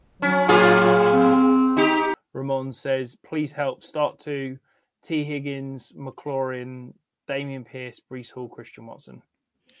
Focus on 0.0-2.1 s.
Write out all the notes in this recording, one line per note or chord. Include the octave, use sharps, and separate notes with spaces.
F#3 C#4
A2 F4 G#4
C4
D#4 G4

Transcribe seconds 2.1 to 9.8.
Ramon says, please help start to Tee Higgins, McLaurin, Dameon Pierce, Breece Hall, Christian Watson.